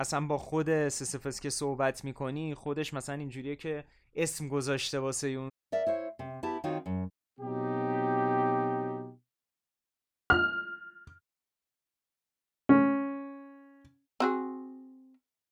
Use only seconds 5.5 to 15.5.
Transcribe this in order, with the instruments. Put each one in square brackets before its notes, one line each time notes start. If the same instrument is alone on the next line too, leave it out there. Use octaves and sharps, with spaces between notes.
[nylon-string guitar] A#4 D5 E5
E4 C5 C#5
C3
B3 E4 G4 A5
D#3 C4 D#4 F4 F#4 C#5
F#2
[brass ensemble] B2 F#3 C4 D#4 G4
[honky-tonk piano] F6
[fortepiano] C#4
[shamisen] C4 F#4 G#4